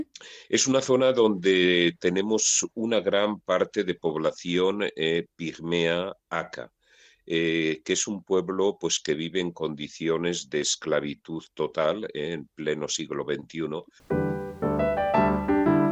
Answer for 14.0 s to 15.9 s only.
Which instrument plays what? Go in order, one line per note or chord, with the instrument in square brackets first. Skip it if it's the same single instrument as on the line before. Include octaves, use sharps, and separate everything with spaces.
[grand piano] E2 D3 G3 G4 B4
D2 D3 G3 A4 D5
B4 E5
D5 G5
D2 D3 G3 E5 A5
D4 G4
D3 G3 E4